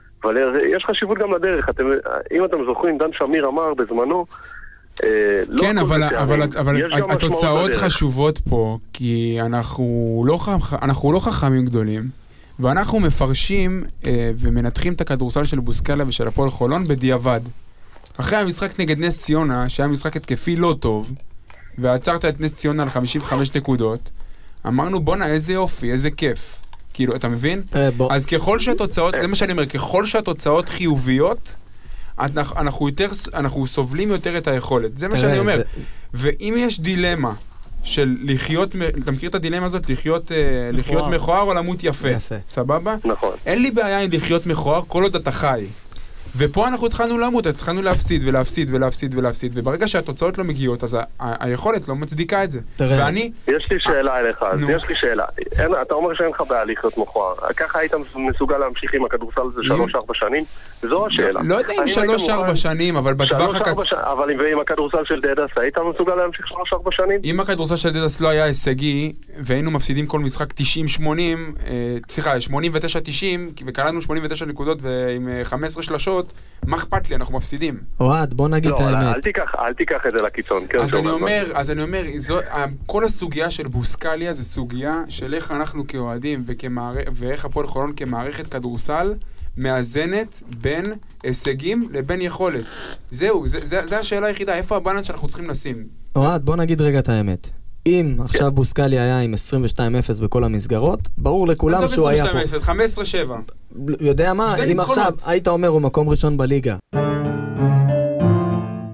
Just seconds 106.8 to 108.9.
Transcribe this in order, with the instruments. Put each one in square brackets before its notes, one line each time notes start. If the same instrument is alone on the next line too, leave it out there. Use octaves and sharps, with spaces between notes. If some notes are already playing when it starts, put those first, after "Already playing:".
[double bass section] D3 [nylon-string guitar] G#3
[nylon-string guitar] A2
[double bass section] C#3 [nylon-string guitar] G#3
[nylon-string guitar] D4
[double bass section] A2 [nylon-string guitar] F3
[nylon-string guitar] A2